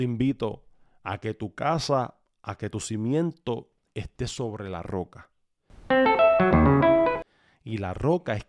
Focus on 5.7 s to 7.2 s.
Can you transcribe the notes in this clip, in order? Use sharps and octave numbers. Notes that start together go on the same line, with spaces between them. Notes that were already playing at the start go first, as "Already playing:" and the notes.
C4
A4
E5
F#3
D#2
C#3
E4
B4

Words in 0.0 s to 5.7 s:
te invito a que tu casa, a que tu cimiento esté sobre la roca.